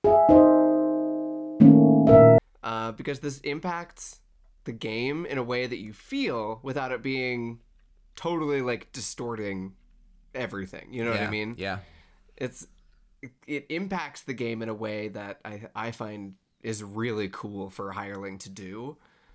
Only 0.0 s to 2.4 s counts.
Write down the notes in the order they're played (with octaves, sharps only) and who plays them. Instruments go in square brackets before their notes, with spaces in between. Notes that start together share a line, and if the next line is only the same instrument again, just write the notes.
[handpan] G#4 E5
D#4 C5 D#5
D#3 A3 A#3 C#4
A#2 A#4 E5